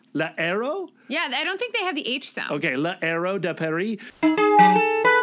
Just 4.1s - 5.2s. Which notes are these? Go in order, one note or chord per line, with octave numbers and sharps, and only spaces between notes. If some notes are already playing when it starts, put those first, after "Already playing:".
D#4
G#4
F#3
A4
B4